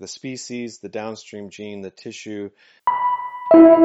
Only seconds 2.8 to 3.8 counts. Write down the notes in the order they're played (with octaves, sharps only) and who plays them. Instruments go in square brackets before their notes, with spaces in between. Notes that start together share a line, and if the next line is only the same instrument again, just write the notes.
[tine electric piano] B5
E4 E5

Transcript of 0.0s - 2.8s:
the species, the downstream gene, the tissue,